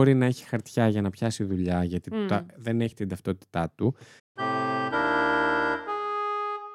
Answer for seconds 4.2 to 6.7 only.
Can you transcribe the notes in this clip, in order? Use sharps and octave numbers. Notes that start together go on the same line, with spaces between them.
A2 C3 G4 G6
D#2 D4 E4 A#4 G6
G#4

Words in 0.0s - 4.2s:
μπορεί να έχει χαρτιά για να πιάσει δουλειά, γιατί Μμ. τα- δεν έχει την ταυτότητά του.